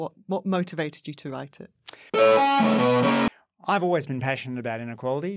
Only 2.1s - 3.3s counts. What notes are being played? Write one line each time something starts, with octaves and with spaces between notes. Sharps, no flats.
A4 C#5
C#4 G#5
C#3 A3
B2
C#3 A#3